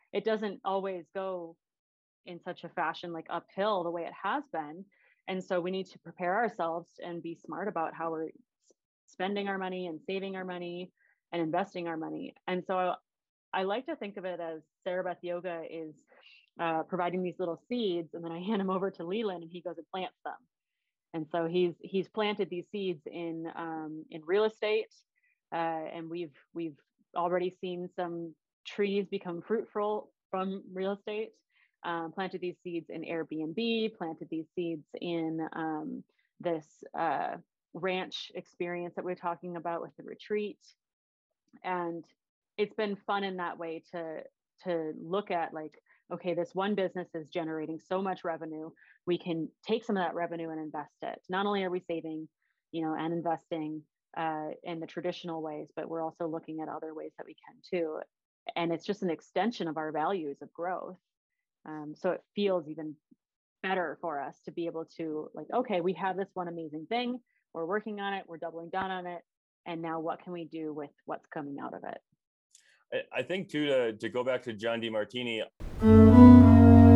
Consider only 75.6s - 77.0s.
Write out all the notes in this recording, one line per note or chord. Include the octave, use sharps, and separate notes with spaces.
F#2 A3
B3
A#3